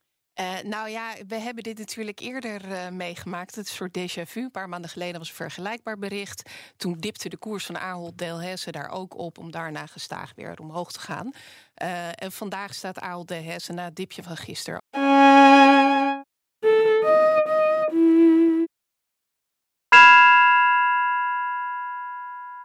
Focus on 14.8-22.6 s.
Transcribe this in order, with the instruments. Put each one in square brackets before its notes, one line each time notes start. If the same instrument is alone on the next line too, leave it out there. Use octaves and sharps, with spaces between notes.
[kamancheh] C#4 G#5
[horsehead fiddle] A4
D#5
D#5
E4
[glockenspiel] B5 F6 G#6 C7 E7 F7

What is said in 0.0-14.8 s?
Uh, nou ja, we hebben dit natuurlijk eerder uh, meegemaakt. Het soort déjà vu. Een paar maanden geleden was een vergelijkbaar bericht. Toen dipte de koers van Ahold Delhaize daar ook op... om daarna gestaag weer omhoog te gaan. Uh, en vandaag staat Ahold Delhaize na het dipje van gisteren...